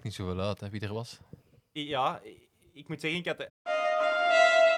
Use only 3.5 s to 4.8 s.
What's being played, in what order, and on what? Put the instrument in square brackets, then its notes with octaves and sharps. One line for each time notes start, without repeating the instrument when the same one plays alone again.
[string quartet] D#5 [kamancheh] F5
[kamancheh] F5
[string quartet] E5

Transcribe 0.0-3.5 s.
niet zoveel uit hè, wie er was. ja, ik moet zeggen, ik had,